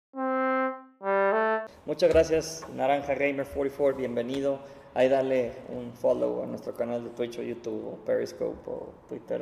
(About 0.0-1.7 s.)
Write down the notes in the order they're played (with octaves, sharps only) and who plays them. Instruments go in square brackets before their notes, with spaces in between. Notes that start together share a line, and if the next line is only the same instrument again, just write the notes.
[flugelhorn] C4
G3
A3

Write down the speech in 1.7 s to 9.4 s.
Muchas gracias, Naranja Gamer 44. Bienvenido. Ahí dale un follow a nuestro canal de Twitch o YouTube o Periscope o Twitter